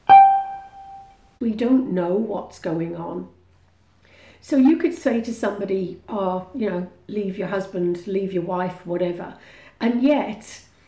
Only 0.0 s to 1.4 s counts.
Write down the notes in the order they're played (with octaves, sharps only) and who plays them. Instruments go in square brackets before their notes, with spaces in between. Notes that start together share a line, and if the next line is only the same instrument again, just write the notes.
[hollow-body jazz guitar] G5